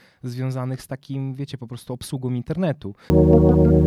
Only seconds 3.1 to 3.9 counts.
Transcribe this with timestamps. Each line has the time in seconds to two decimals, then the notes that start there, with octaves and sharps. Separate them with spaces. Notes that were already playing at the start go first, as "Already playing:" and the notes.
Already playing: D#2 D#3 F#3
3.33 A#3
3.49 B3
3.65 A#3